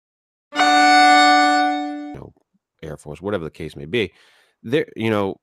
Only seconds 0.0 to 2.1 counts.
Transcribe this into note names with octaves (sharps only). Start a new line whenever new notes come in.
D4 F#5